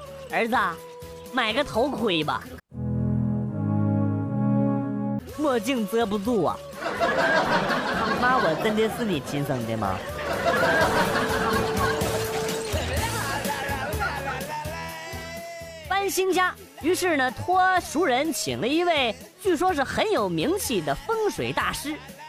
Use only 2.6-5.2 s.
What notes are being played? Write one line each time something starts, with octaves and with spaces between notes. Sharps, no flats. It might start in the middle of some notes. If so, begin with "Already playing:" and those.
E2 B2 G#3
G#2 D#3 G#3 C#4
B2 G#3 C#4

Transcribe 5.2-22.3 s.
墨镜遮不住啊。妈，我真的是你亲生的吗？搬新家，于是呢，托熟人请了一位据说是很有名气的风水大师。